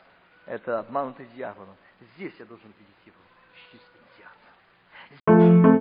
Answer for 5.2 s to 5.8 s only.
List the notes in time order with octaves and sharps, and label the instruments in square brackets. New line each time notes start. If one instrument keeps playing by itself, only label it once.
[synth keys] F3 [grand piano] A3
[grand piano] A3 [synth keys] C4